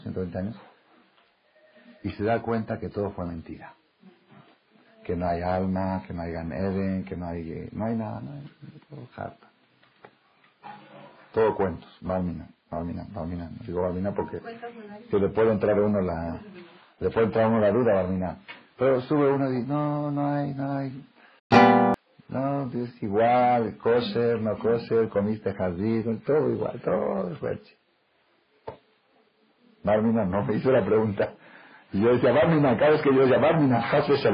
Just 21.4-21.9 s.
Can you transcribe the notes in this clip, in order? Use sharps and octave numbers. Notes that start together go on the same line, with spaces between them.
A#2 G3 B3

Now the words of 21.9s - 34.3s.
no, es igual, kosher, no kosher, comiste jardín, todo igual, todo es fuerte. Barmina no me hizo la pregunta. Y yo decía, Barmina, cada vez que yo decía, Barmina,